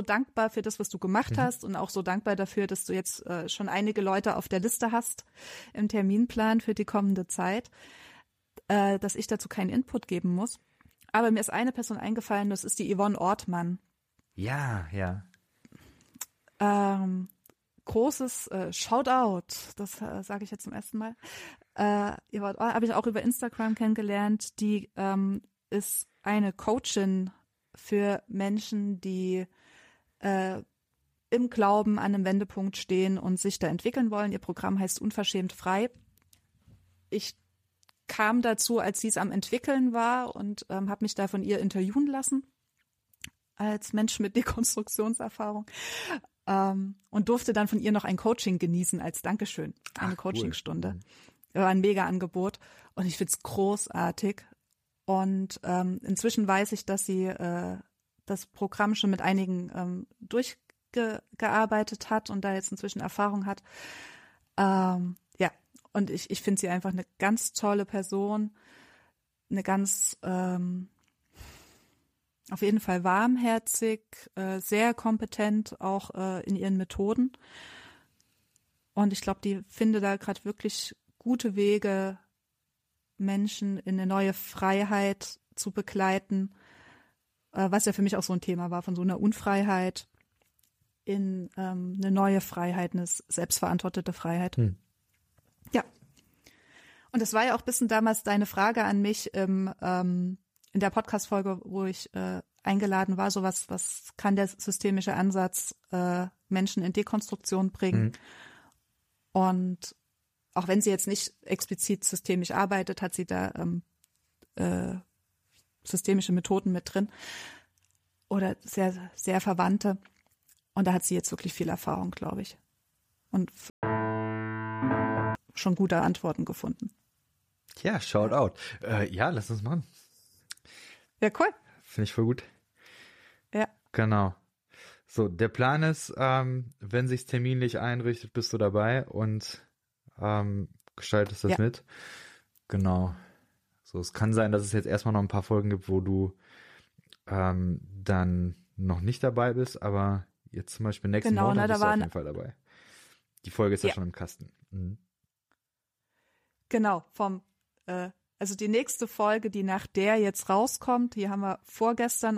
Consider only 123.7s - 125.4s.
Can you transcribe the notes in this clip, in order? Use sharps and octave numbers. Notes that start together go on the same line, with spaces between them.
A2
C3
A2
A2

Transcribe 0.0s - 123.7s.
dankbar für das, was du gemacht mhm. hast und auch so dankbar dafür, dass du jetzt äh, schon einige Leute auf der Liste hast im Terminplan für die kommende Zeit, äh, dass ich dazu keinen Input geben muss. Aber mir ist eine Person eingefallen, das ist die Yvonne Ortmann. Ja, ja. Ähm, großes äh, Shoutout, das äh, sage ich jetzt zum ersten Mal. Äh, Yvonne habe ich auch über Instagram kennengelernt. Die ähm, ist eine Coachin für Menschen, die äh, im Glauben an einem Wendepunkt stehen und sich da entwickeln wollen. Ihr Programm heißt Unverschämt frei. Ich kam dazu, als sie es am entwickeln war und ähm, habe mich da von ihr interviewen lassen als Mensch mit Dekonstruktionserfahrung ähm, und durfte dann von ihr noch ein Coaching genießen als Dankeschön, eine Coachingstunde. Cool. War ein mega Angebot und ich find's großartig und ähm, inzwischen weiß ich, dass sie äh, das Programm schon mit einigen ähm, durchgearbeitet hat und da jetzt inzwischen Erfahrung hat. Ähm, ja, und ich, ich finde sie einfach eine ganz tolle Person, eine ganz ähm, auf jeden Fall warmherzig, äh, sehr kompetent auch äh, in ihren Methoden. Und ich glaube, die finde da gerade wirklich gute Wege, Menschen in eine neue Freiheit zu begleiten, äh, was ja für mich auch so ein Thema war, von so einer Unfreiheit in ähm, eine neue Freiheit, eine selbstverantwortete Freiheit. Hm. Ja. Und das war ja auch bisschen damals deine Frage an mich im, ähm, in der Podcast-Folge, wo ich äh, eingeladen war, so was, was kann der systemische Ansatz äh, Menschen in Dekonstruktion bringen? Mhm. Und auch wenn sie jetzt nicht explizit systemisch arbeitet, hat sie da ähm, äh, systemische Methoden mit drin oder sehr, sehr verwandte. Und da hat sie jetzt wirklich viel Erfahrung, glaube ich. Und